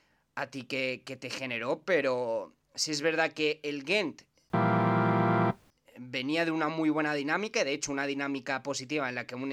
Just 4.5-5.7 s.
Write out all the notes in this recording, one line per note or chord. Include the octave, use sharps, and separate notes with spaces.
A#2 E3 F3 G3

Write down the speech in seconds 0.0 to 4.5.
a ti qué, qué, te generó, pero sí es verdad que el Gent